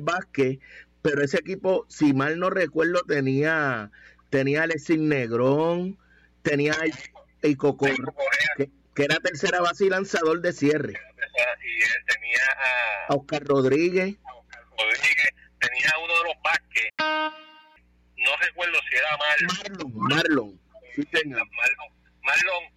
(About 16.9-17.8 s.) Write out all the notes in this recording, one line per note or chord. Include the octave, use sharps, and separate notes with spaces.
D#4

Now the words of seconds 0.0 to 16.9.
Vázquez, pero ese equipo, si mal no recuerdo, tenía tenía Alexis Negrón, tenía a Ico que, que era tercera base y lanzador de cierre. Y él tenía a, a Oscar Rodríguez. A Oscar Rodríguez, tenía uno de los